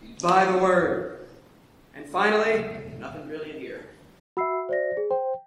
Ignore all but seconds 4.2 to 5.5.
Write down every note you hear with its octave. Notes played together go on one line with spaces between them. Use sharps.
F#4 E5 B5 E6 C7
C5 D5 A#6
G#4
C5 G5